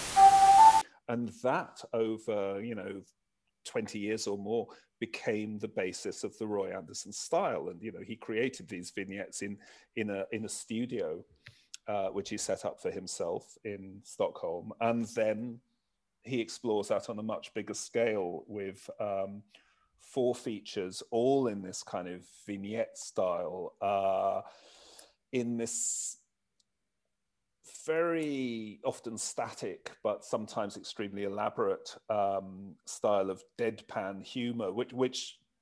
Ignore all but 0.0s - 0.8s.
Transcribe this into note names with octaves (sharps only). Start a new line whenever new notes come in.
G5
G5
A5